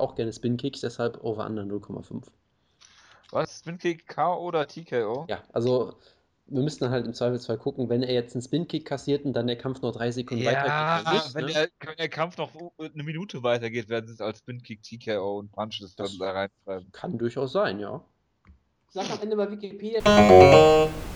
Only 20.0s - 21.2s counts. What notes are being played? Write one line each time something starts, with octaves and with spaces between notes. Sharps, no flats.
G#3
G#2
F#2
C#3
D#3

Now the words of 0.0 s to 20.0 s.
auch gerne Spin-Kicks, deshalb Over-Under 0,5. Was? Spin-Kick K oder TKO? Ja, also wir müssten dann halt im Zweifelsfall gucken, wenn er jetzt einen Spin-Kick kassiert und dann der Kampf nur drei Sekunden weitergeht. dann nicht, wenn, ne? der, wenn der Kampf noch eine Minute weitergegeht, werden sie es als Spin-Kick TKO und Punch das dann Das- da reinschreiben. Kann durchaus sein, ja. Sag am Ende bei Wikipedia